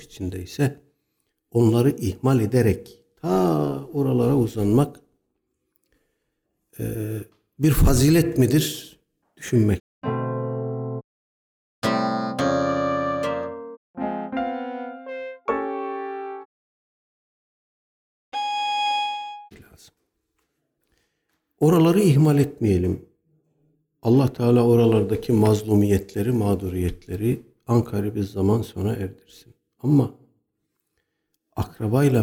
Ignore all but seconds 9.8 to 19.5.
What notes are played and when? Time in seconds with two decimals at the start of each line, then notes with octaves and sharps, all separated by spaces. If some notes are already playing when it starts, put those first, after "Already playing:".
10.03 B2 A3 C4
11.83 A2 C3 G3 C4
12.39 F2 C#3 D5
13.23 A#3 C5 E5
13.97 F3 G#3 C4
14.32 B3 C4 F5
15.06 C5
15.48 C#4 G4 A4 C#6
18.34 G#5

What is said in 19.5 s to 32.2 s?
lazım. Oraları ihmal etmeyelim. Allah Teala oralardaki mazlumiyetleri, mağduriyetleri Ankara bir zaman sonra erdirsin. Ama akrabayla